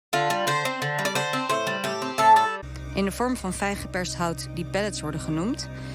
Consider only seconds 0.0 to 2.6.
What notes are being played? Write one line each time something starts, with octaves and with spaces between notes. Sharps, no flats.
D3 F4
G3
D3 C5
C4
D3
G3
D5
D3 C5
C4
A2 C5
G3
A2 G4
C4
A2 A4
G3 A4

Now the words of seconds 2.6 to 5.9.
in de vorm van fijn geperst hout die pellets worden genoemd,